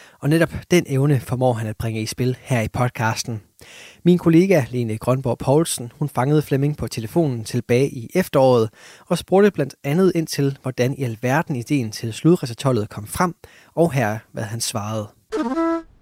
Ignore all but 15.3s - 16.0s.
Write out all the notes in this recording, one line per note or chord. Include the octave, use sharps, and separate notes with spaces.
A4
D#4
A#3
C4
E4